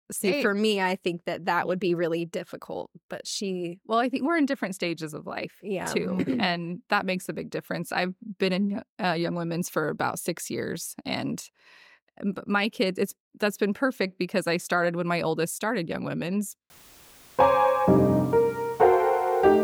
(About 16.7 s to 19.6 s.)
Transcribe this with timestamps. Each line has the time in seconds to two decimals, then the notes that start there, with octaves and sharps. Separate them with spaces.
17.39 C5 C#5 G#5 A#5 D6
17.87 F1 G2 G3 D#4
18.33 A#4
18.80 F#4 A4 A#4 C5 F5 G5
19.43 A3 D#4 G4